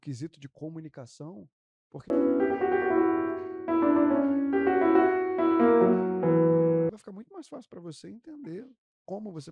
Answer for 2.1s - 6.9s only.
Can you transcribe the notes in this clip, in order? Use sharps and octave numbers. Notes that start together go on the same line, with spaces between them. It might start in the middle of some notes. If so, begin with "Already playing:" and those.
Already playing: B3 C#4 D4 E4 F#4
G4
G4
F#4
G4
F#4
E4
F#4
E4
D4
D4
C#4
G4
F#4
E4
F#4
E4
A#3
F#3
E3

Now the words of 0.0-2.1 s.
quesito de comunicação, porque